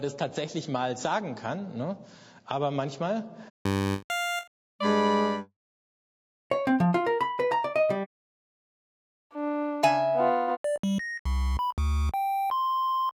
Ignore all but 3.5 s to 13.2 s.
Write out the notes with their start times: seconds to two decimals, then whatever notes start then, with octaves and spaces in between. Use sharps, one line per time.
3.65 G2
4.10 F5
4.80 G2 G#3 D5 B5
6.51 C#5
6.67 C4
6.80 F3
6.94 F4
7.06 A#4
7.21 B5
7.40 B4
7.52 A#5
7.64 D5
7.76 D#5
7.90 G3
9.34 D4
9.83 C#3 E5 G#5
10.15 B3 F4
10.64 D5
10.83 G3
10.99 A#6
11.25 C2
11.59 B5
11.78 D2
12.14 G5
12.51 C6